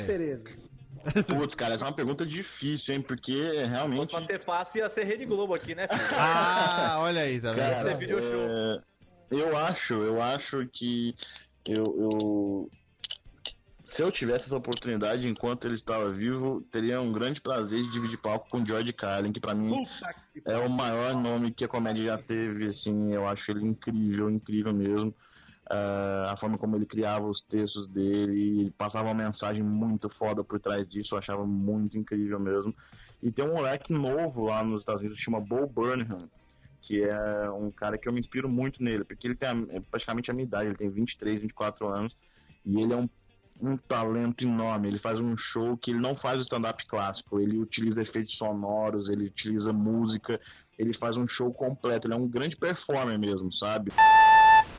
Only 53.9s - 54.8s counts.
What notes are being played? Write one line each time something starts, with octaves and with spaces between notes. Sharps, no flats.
A5